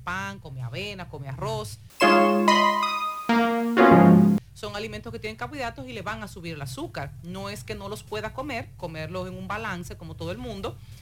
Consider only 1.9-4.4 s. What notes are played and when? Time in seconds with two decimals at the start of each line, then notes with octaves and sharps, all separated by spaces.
2.00 G#3 D#4 F4 C#5 C6 E7
2.48 D#5 B5 C6
2.83 D#6
3.29 A#3
3.77 A#3 B3 C#4 F4 F#4
3.91 G#2 C#3 F3 G#3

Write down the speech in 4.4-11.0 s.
Son alimentos que tienen carbohidratos y le van a subir el azúcar. No es que no los pueda comer, comerlos en un balance como todo el mundo,